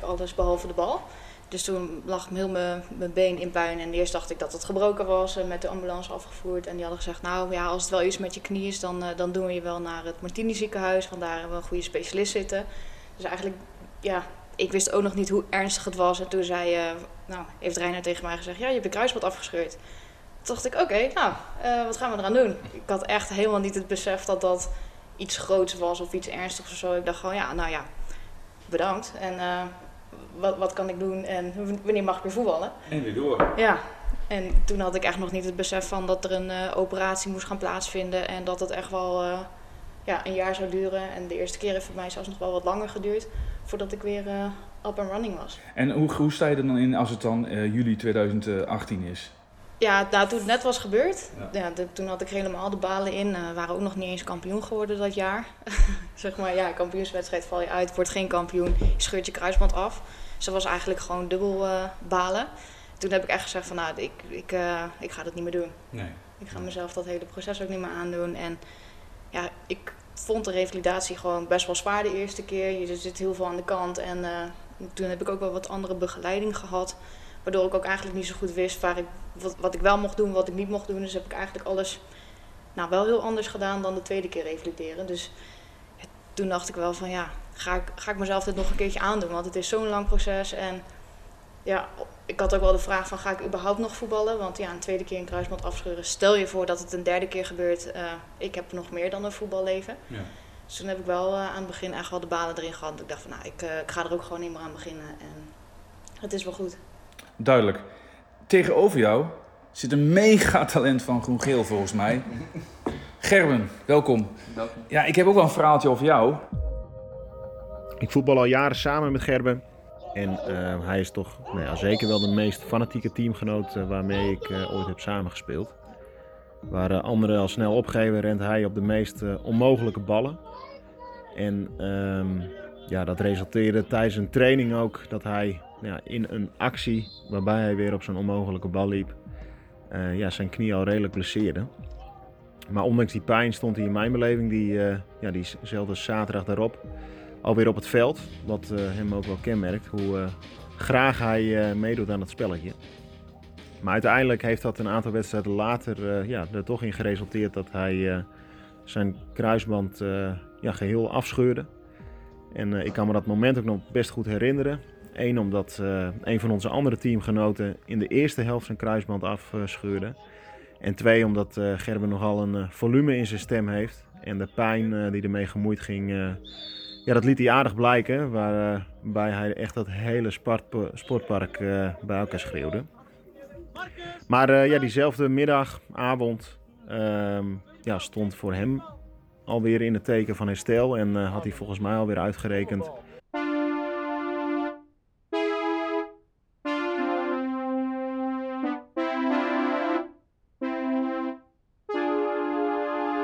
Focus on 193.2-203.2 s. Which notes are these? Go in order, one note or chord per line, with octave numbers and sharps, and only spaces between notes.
D4 F4
E4 G#4
D4 F4
C4
C4
B3 D4
C4 E4
D4 F4
C4 E4
G#4
D4 F4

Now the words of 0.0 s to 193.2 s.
alles behalve de bal. Dus toen lag heel mijn, been in puin. En eerst dacht ik dat het gebroken was. En met de ambulance afgevoerd. En die hadden gezegd, nou ja, als het wel iets met je knie is... dan, eh, dan doen we je wel naar het Martini ziekenhuis. Want daar hebben we een goede specialist zitten. Dus eigenlijk, ja, ik wist ook nog niet hoe ernstig het was. En toen zei, eh, nou, heeft Reiner tegen mij gezegd... ja, je hebt je kruisband afgescheurd. Toen dacht ik, oké, nou, wat gaan we eraan doen? Ik had echt helemaal niet het besef dat dat iets groots was of iets ernstigs of zo. Ik dacht gewoon, ja, nou ja, bedankt. En eh, wat, wat kan ik doen en wanneer mag ik weer voetballen? En weer door. Ja, en toen had ik echt nog niet het besef van dat er een eh, operatie moest gaan plaatsvinden. En dat het echt wel eh, ja, een jaar zou duren. En de eerste keer heeft voor mij zelfs nog wel wat langer geduurd voordat ik weer up and running was. En hoe, hoe sta je er dan in als het dan juli 2018 is? Ja, nou, toen het net was gebeurd, Ja. ja. de- toen had ik helemaal de balen in. Eh, We waren ook nog niet eens kampioen geworden dat jaar. zeg maar, ja, kampioenswedstrijd val je uit, wordt geen kampioen, je scheurt je kruisband af. Dus dat was eigenlijk gewoon dubbel uh, balen. Toen heb ik echt gezegd van nou, ik, ik, uh, ik ga dat niet meer doen. Nee. Ik ga mezelf dat hele proces ook niet meer aandoen. En ja, ik vond de revalidatie gewoon best wel zwaar de eerste keer. Je zit heel veel aan de kant. En toen heb ik ook wel wat andere begeleiding gehad. Waardoor ik ook eigenlijk niet zo goed wist waar ik, wat, wat ik wel mocht doen, wat ik niet mocht doen. Dus heb ik eigenlijk alles nou, wel heel anders gedaan dan de tweede keer revalideren. Dus toen dacht ik wel van ja, ga ik, ga ik mezelf dit nog een keertje aandoen? Want het is zo'n lang proces. En ja, ik had ook wel de vraag van ga ik überhaupt nog voetballen? Want ja, een tweede keer een kruisband afscheuren. Stel je voor dat het een derde keer gebeurt. Uh, ik heb nog meer dan een voetballeven. Ja. Dus toen heb ik wel uh, aan het begin echt wel de banen erin gehad. Ik dacht van nou, ik, uh, ik ga er ook gewoon niet meer aan beginnen. En het is wel goed. Duidelijk. Tegenover jou zit een mega talent van groen-geel volgens mij. Gerben, welkom. welkom. Ja, ik heb ook wel een verhaaltje over jou. Ik voetbal al jaren samen met Gerben. En uh, hij is toch nou ja, zeker wel de meest fanatieke teamgenoot uh, waarmee ik uh, ooit heb samengespeeld. Waar anderen al snel opgeven, rent hij op de meest onmogelijke ballen. En um, ja, dat resulteerde tijdens een training ook dat hij ja, in een actie waarbij hij weer op zo'n onmogelijke bal liep, ja, zijn knie al redelijk blesseerde. Maar ondanks die pijn stond hij in mijn beleving die, ja, diezelfde zaterdag daarop alweer op het veld. Wat uh, hem ook wel kenmerkt, hoe uh, graag hij uh, meedoet aan het spelletje. Maar uiteindelijk heeft dat een aantal wedstrijden later ja, er toch in geresulteerd dat hij zijn kruisband ja, geheel afscheurde. En ik kan me dat moment ook nog best goed herinneren. Eén, omdat een van onze andere teamgenoten in de eerste helft zijn kruisband afscheurde. En twee, omdat Gerben nogal een volume in zijn stem heeft. En de pijn die ermee gemoeid ging, ja, dat liet hij aardig blijken, waarbij hij echt dat hele sportpark uh, bij elkaar schreeuwde. Maar uh, ja, diezelfde middag, avond, uh, ja, stond voor hem alweer in het teken van herstel. En uh, had hij volgens mij alweer uitgerekend